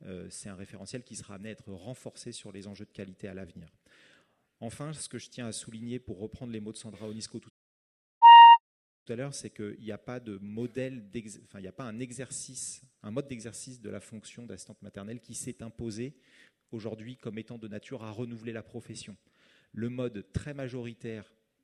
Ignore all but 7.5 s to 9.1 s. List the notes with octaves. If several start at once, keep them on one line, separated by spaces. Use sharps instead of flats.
A#5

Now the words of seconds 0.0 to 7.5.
c'est un référentiel qui sera amené à être renforcé sur les enjeux de qualité à l'avenir. Enfin, ce que je tiens à souligner pour reprendre les mots de Sandra Onisco tout